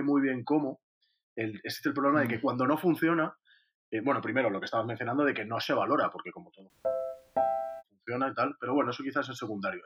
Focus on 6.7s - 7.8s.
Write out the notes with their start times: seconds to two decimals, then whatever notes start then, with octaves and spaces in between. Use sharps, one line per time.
6.85 C5 E5
7.36 E5 G5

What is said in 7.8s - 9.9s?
funciona y tal, pero bueno, eso quizás es secundario.